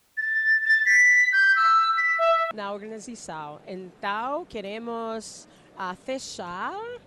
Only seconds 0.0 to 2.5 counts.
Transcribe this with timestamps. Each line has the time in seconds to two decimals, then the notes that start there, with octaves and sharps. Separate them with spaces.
0.18 A6
0.65 A6
0.86 B6
1.33 G6
1.56 E6
1.98 B6
2.19 E5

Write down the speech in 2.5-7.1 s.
na organização. Então, queremos ah, fechar